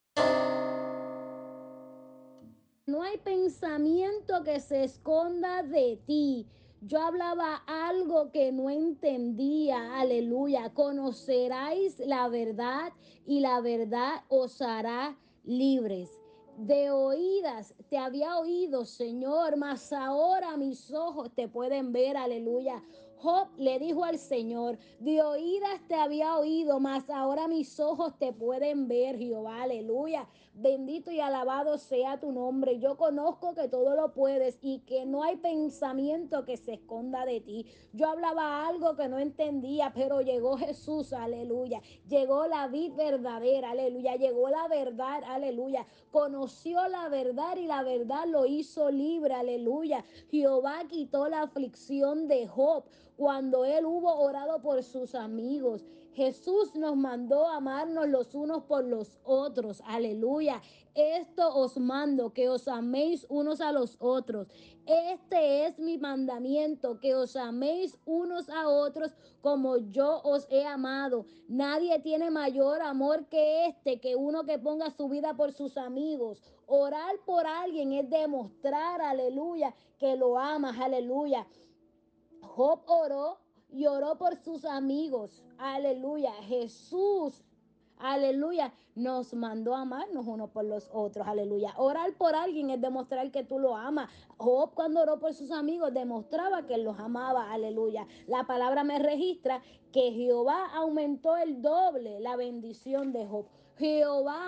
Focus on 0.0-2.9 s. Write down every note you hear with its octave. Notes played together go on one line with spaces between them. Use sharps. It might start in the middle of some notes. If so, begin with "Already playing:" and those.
C3 D#3 D4